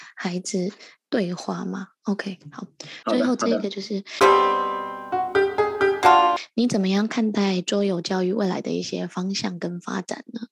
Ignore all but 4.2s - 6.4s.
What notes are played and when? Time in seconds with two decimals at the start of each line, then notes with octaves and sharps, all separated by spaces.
4.21 B2 G3 C4 G4
5.12 F#4
5.35 G4
5.58 G#4
5.81 G4
6.03 A#3 D4 F4 F#4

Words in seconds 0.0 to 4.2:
孩子对话嘛。OK，好。最后这一个就是